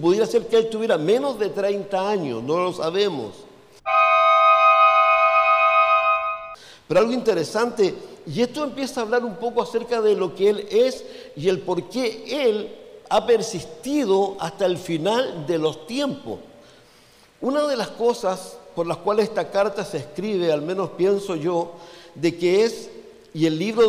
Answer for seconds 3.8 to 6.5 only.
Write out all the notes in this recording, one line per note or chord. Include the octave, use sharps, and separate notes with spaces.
E5 F#5 G5 C6 D#6